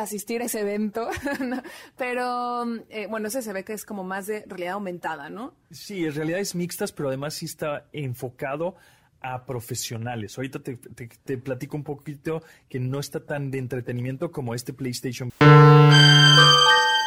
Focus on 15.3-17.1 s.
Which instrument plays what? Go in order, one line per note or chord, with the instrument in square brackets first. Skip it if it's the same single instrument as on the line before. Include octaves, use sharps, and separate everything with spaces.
[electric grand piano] D3 [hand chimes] A#4
[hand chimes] F6 [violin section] G6
[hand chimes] B4 D6 D#6
A5 A#6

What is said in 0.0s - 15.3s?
asistir a ese evento, ¿no? pero eh, bueno, ese se ve que es como más de realidad aumentada, ¿no? Sí, en realidad es mixtas, pero además sí está enfocado a profesionales. Ahorita te, te- platico un poquito que no está tan de entretenimiento como este PlayStation